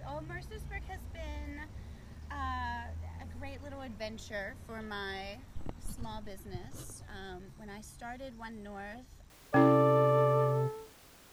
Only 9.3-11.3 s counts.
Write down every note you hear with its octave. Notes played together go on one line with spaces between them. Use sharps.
C3 C#4 E4 A4 D5